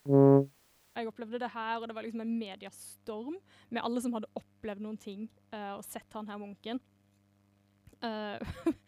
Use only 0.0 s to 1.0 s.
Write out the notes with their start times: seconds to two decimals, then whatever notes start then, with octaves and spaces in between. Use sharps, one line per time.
0.08 C#3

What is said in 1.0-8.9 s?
jeg opplevde det her. Og det var liksom en mediastorm med alle som hadde opplevd noen ting uh, og sett han her munken. Eh,